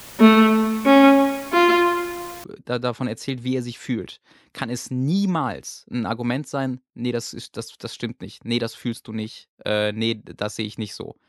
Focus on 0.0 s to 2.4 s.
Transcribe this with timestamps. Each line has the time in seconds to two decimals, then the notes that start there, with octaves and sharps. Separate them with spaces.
0.20 A3
0.86 C#4
1.52 F4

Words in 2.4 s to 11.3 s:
da, davon erzählt, wie er sich fühlt, kann es niemals ein Argument sein, nee, das ist, das, das stimmt nicht, nee, das fühlst du nicht, äh, nee, das sehe ich nicht so.